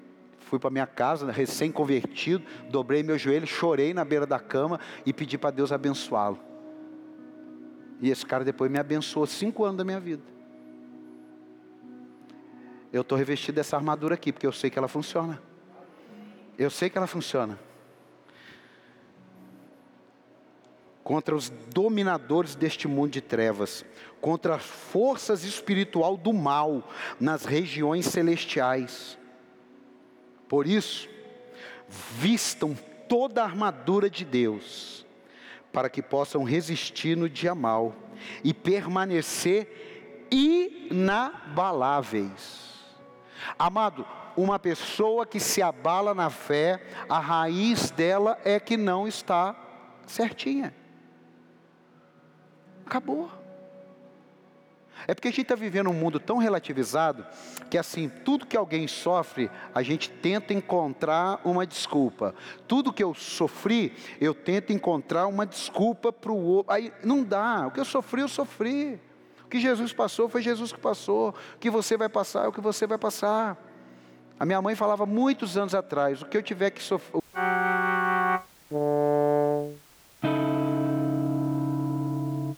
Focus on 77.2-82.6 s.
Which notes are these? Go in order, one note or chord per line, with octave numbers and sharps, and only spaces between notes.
F#3 F#4 G4 F#5
D3
C#3 D#4 E4 A4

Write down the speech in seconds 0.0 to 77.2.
fui para minha casa, recém-convertido, dobrei meu joelho, chorei na beira da cama e pedi para Deus abençoá-lo. E esse cara depois me abençoou cinco anos da minha vida. Eu estou revestido dessa armadura aqui, porque eu sei que ela funciona. Eu sei que ela funciona. Contra os dominadores deste mundo de trevas, contra as forças espiritual do mal nas regiões celestiais. Por isso, vistam toda a armadura de Deus, para que possam resistir no dia mal e permanecer inabaláveis. Amado, uma pessoa que se abala na fé, a raiz dela é que não está certinha. Acabou. É porque a gente está vivendo um mundo tão relativizado que assim, tudo que alguém sofre, a gente tenta encontrar uma desculpa. Tudo que eu sofri, eu tento encontrar uma desculpa para o outro. Aí não dá. O que eu sofri, eu sofri. O que Jesus passou, foi Jesus que passou. O que você vai passar, é o que você vai passar. A minha mãe falava muitos anos atrás: o que eu tiver que, sofrer,